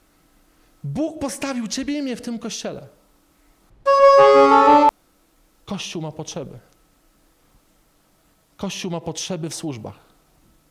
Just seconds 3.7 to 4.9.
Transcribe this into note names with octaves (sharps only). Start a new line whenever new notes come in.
C#5
C#5
G#4
C#4
A4
D4